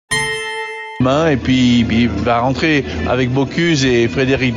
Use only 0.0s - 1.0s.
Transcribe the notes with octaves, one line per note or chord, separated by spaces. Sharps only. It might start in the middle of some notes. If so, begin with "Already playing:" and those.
A4 A5 C6 A#6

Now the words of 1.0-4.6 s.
main et puis il va rentrer avec Bocuse Frédéric